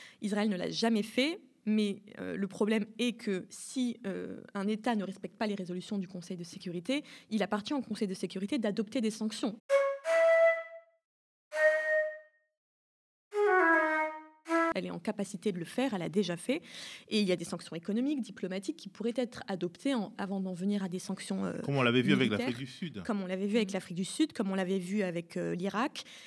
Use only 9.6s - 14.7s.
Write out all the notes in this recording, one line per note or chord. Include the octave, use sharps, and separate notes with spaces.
C#5
E5
D#5
G#4
F#4
E4
D#4
E4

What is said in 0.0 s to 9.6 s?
Israël ne l'a jamais fait. Mais euh, le problème est que si euh, un État ne respecte pas les résolutions du Conseil de sécurité, il appartient au Conseil de sécurité d'adopter des sanctions.